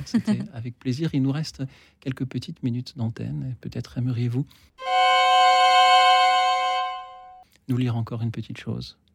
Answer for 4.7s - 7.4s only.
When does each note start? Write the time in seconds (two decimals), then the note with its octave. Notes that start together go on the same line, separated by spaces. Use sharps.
4.85 C5 F#5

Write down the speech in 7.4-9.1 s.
nous lire encore une petite chose?